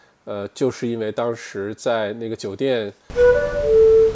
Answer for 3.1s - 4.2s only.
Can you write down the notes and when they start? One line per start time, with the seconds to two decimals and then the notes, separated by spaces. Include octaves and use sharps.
3.16 B4
3.33 D5
3.61 A4